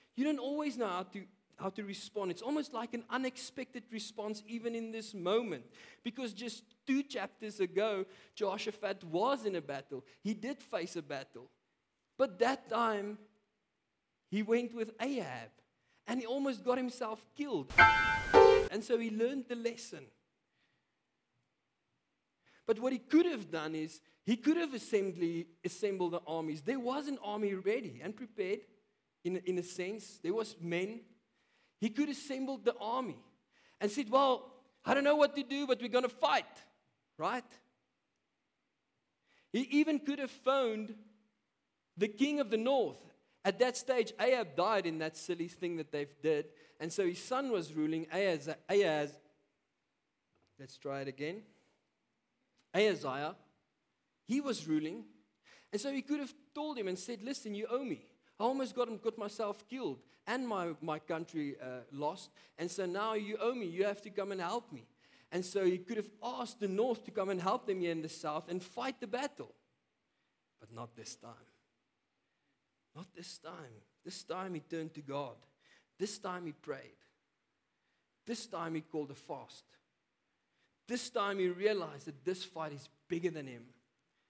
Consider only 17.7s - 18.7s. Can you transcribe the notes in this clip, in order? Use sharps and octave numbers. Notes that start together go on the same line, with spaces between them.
A5 E6 F#6 G6 C7 D7
G4 A4 A#4 C5